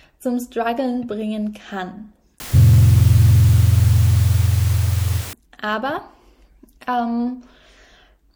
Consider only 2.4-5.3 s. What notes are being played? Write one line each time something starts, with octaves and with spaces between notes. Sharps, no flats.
F2 A2 C3